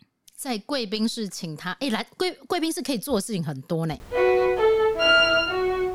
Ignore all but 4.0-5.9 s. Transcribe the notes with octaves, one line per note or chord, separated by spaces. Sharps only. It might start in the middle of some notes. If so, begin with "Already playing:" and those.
F#4 B4
A4
E4 F6
F#4